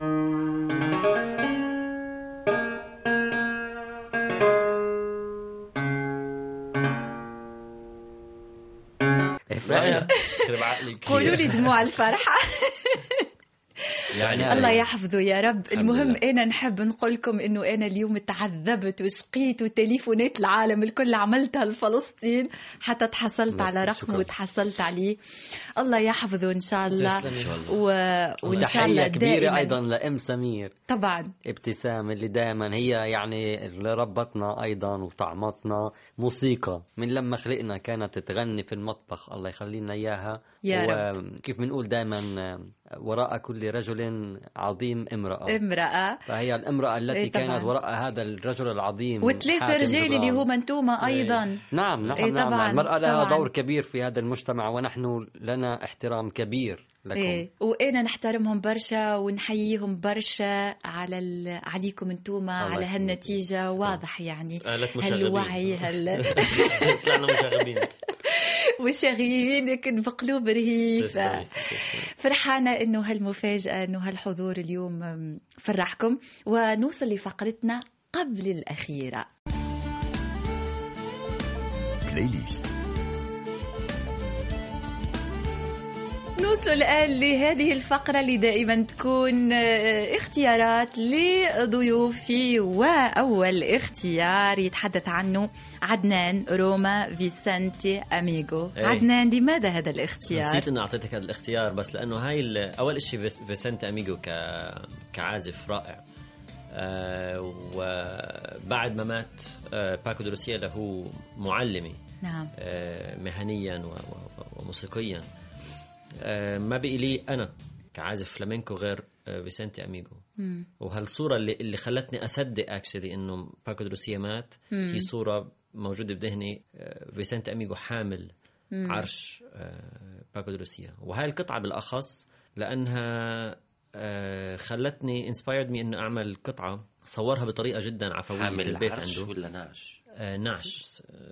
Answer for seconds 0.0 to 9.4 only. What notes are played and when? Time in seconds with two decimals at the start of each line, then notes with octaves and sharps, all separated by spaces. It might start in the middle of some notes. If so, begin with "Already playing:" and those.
Already playing: D#3
0.69 C#3
0.81 D#3
0.92 F#3
1.03 G#3
1.15 A#3
1.38 A#3
1.43 C#4
2.47 G#3
2.51 A#3
3.05 A#3
3.32 A#3
4.13 A#3
4.29 F#3
4.41 G#3
5.76 C#3
6.74 C#3
6.84 A#2
9.00 C#3
9.19 F#3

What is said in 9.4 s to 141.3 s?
فرحنا. قولوا لي دموع الفرحة. يعني الله يحفظه يا رب. المهم أنا نحب نقول لكم إنه أنا اليوم تعذبت وشقيت وتليفونات العالم الكل عملتها لفلسطين حتى تحصلت على رقم وتحصلت عليه. الله يحفظه إن شاء الله. و... وإن شاء الله كبيرة دائما. أيضا لأم سمير. طبعا. ابتسام اللي دائما هي يعني اللي ربتنا أيضا وطعمتنا. موسيقى. من لما خلقنا كانت تغني في المطبخ. الله يخلي لنا إياها. يا رب. وكيف بنقول دائما وراء كل رجل عظيم امرأة. امرأة. فهي الامرأة التي إيه كانت وراء هذا الرجل العظيم وثلاثة رجال اللي هم انتوما أيضا. نعم نعم, إيه نعم, طبعاً. نعم المرأة لها طبعاً. دور كبير في هذا المجتمع ونحن لنا احترام كبير لكم. إيه وأنا نحترمهم برشا ونحييهم برشا على ال... عليكم انتوما على هالنتيجة. واضح يعني. هالوعي هال لكن بقلوب رهيفة فرحانة إنه هالمفاجأة إنه هالحضور اليوم فرحكم. ونوصل لفقرتنا قبل الأخيرة. بلاي ليست نوصل الآن لهذه الفقرة اللي دائما تكون اختيارات لضيوفي وأول اختيار يتحدث عنه عدنان روما فيسنتي أميغو. إيه. عدنان لماذا هذا الاختيار؟ نسيت إني أعطيتك هذا الاختيار بس لأنه هاي أول شيء فيس- فيسنتي أميغو ك... كعازف رائع. آه وبعد ما مات آه باكو دي لوسيا هو معلمي. نعم. آه مهنيا و... و... وموسيقيا. آه ما بقي لي أنا كعازف فلامينكو غير آه فيسنتي اميغو مم. وهالصورة اللي, اللي خلتني أصدق actually إنه باكو دي لوسيا مات مم. هي صورة موجودة بذهني آه، فيسنت أميغو حامل مم. عرش آه، باكو دروسيا وهاي القطعة بالأخص لأنها آه، خلتني inspired me إنه أعمل قطعة صورها بطريقة جدا عفوية في حامل البيت عرش عنده ولا نعش آه، نعش